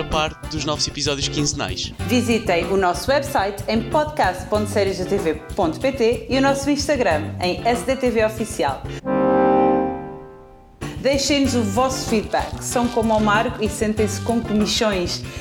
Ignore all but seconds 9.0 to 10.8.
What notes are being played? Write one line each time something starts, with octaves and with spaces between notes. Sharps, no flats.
D#2 D3 G3 C4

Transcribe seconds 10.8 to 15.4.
Deixem-nos o vosso feedback. São como o Marco e sentem-se com comichões